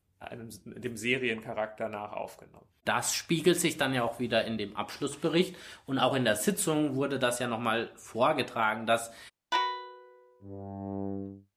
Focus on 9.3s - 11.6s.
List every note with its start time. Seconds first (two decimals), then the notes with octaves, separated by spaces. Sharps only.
9.52 F#4 A#4 B4
10.42 G2